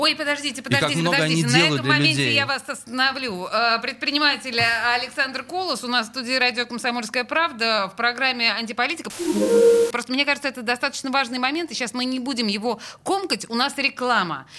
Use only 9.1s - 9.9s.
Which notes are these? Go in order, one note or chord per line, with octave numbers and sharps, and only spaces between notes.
F4
D#4
G#3
C5
A#4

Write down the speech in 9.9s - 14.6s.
Просто мне кажется, это достаточно важный момент, и сейчас мы не будем его комкать. У нас реклама.